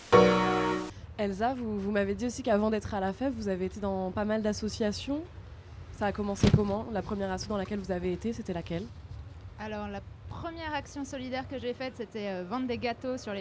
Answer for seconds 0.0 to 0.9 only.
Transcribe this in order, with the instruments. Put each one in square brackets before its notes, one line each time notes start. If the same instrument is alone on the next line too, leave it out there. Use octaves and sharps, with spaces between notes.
[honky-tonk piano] B1 F#3 A#4 D5 C#6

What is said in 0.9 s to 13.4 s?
Elsa, vous, vous m'avez dit aussi qu'avant d'être à la FEF, vous avez été dans pas mal d'associations. Ça a commencé comment La première asso dans laquelle vous avez été, c'était laquelle Alors, la première action solidaire que j'ai faite, c'était euh, vendre des gâteaux sur les